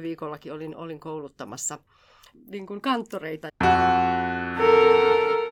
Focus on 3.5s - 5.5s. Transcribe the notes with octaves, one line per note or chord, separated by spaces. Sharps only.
F2 F#4
A4 A#4